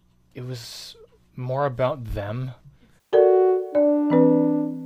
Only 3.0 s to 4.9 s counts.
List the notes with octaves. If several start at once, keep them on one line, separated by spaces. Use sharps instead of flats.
F#4 A4 A#4 D5
D4 D5
E3 C4 B4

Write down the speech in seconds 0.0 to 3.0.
it was more about them exactly.